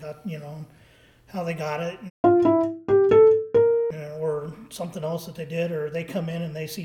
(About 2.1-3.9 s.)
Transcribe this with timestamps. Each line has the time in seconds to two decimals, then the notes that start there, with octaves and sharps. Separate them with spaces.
2.24 F4
2.45 E4
2.88 G4
3.11 A4
3.54 A#4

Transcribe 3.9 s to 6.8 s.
know, or something else that they did or they come in and they see